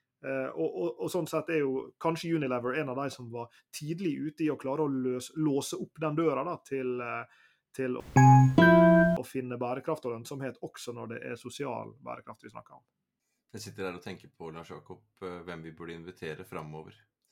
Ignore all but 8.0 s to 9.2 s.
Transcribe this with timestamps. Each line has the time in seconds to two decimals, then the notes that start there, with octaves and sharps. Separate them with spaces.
8.16 C3 G#5
8.58 F3 E4 G6